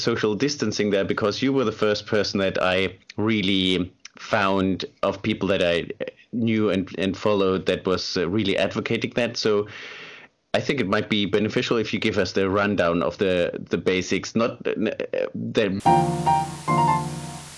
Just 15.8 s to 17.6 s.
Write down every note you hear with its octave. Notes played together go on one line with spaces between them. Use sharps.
E2 D3 F3 A#3 G5 A#5
G5 A#5
E2 D3 F3 A#3 C6
A#5
A5 C6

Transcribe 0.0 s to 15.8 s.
social distancing there because you were the first person that I really found of people that I knew and, and followed that was really advocating that. So I think it might be beneficial if you give us the rundown of the the basics, not that